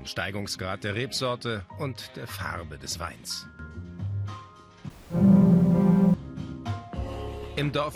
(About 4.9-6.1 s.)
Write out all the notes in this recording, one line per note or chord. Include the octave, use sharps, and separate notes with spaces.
F#1 E2 B2 F3 G3
F3 G3